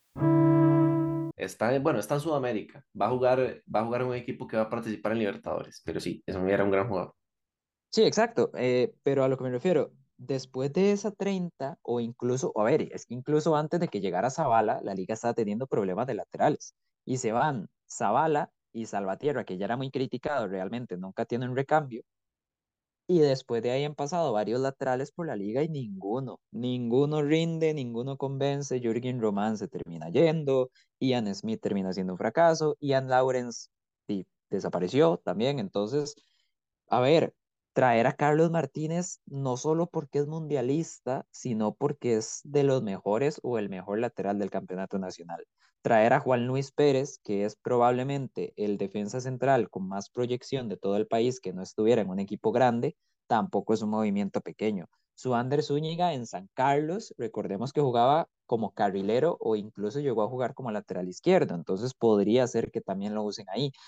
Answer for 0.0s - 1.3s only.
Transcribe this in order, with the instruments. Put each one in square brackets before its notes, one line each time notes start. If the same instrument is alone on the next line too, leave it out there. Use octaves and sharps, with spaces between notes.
[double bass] D3 E4